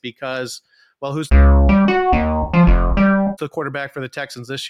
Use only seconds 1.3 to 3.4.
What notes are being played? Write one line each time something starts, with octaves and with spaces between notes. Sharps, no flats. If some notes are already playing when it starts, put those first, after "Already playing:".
C#2
G3
F#4
D#2
F3
F1
G3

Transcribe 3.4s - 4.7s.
the quarterback for the Texans this